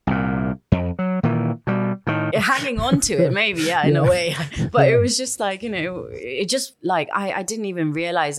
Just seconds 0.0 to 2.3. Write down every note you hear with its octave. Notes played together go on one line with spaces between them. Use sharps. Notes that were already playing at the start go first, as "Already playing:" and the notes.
C2 A#2
F2
F#3
A#2 D#3 E3
B2 G3
A2 D#3